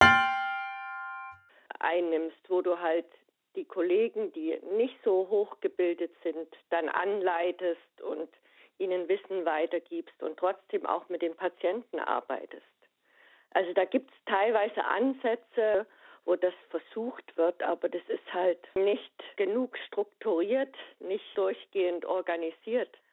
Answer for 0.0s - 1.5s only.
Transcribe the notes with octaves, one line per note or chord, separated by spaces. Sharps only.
G5 C6 F6 A6 C7 F#7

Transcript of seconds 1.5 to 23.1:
einnimmst, wo du halt die Kollegen, die nicht so hochgebildet sind, dann anleitest und ihnen Wissen weitergibst und trotzdem auch mit den Patienten arbeitest. Also da gibt es teilweise Ansätze, wo das versucht wird, aber das ist halt nicht genug strukturiert, nicht durchgehend organisiert.